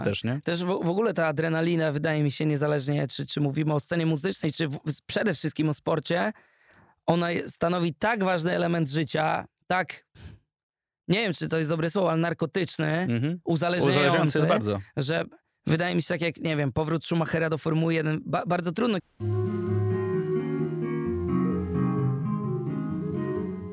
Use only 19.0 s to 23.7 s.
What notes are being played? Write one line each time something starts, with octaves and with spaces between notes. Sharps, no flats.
G#2 F4
F#4
F3 G#3 F4
G#2 F#4
F3 G#3
D#3
A#3 C#4
F#4
D#3 F4
A#3 C#4
F2
C3 F#3 C4 D#4
A#4
F2 G#4
C3 F#3 C4 D#4
C3 G#4
D#3 G#3
C3 F#4
F4
D#3 G#3 C#4
C4
F#2 D#4
G#4
C#3 G#3 D#4 F4
F#4
F#2 G#4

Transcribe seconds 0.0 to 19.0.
też, nie? Też w, w ogóle ta adrenalina, wydaje mi się, niezależnie czy, czy mówimy o scenie muzycznej, czy w, przede wszystkim o sporcie, ona stanowi tak ważny element życia, tak, nie wiem, czy to jest dobre słowo, ale narkotyczny, Mhm. uzależniający, Uzależniający jest bardzo. że wydaje mi się tak jak, nie wiem, powrót Schumachera do Formuły 1, ba bardzo trudno,